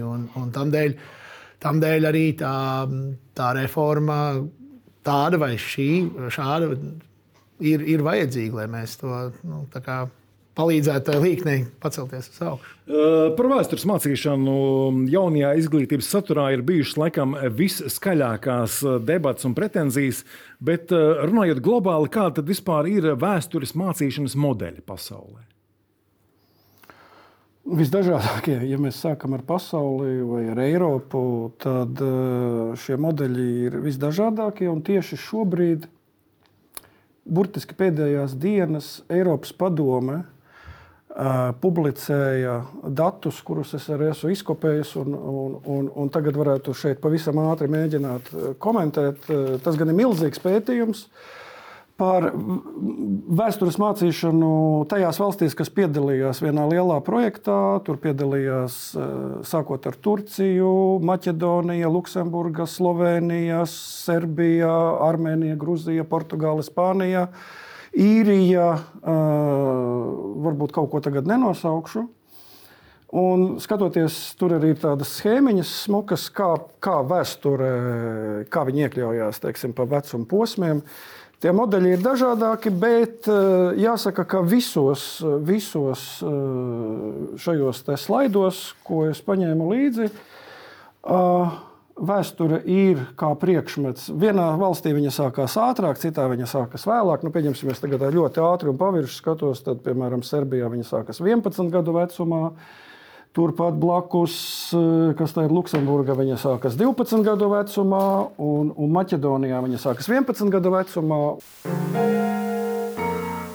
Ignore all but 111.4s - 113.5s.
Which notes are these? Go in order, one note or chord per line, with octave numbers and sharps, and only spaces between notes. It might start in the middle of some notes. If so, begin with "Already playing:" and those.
D3 F3 F#3 G4 C5
G#3 A#4 F5 F#5 G#5
F2 A#3 A4 A#5 C#7